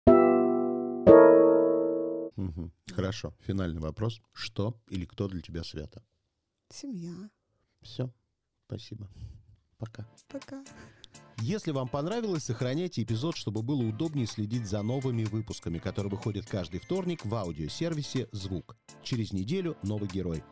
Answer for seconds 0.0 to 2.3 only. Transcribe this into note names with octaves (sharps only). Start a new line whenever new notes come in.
B3 F4 G4 E5
E4 A4 A#4 C#5 D#5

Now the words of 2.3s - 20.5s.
Мгм. Хорошо. Финальный вопрос. Что или кто для тебя свято? Семья. Все. Спасибо. Пока. Пока. Если вам понравилось, сохраняйте эпизод, чтобы было удобнее следить за новыми выпусками, которые выходят каждый вторник в аудиосервисе «Звук». Через неделю новый герой.